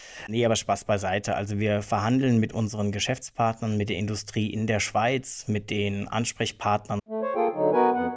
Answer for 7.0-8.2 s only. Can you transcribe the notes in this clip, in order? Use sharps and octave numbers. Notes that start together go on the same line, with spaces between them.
A3
C5 C#5
A#3 F4 G#4 A4 G5
D3 F#3 D#4
B3 F#4 A#4 B4 G#5
F2 B3 F#5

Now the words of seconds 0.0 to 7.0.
Nee, aber Spaß beiseite. Also wir verhandeln mit unseren Geschäftspartnern, mit der Industrie in der Schweiz, mit den Ansprechpartnern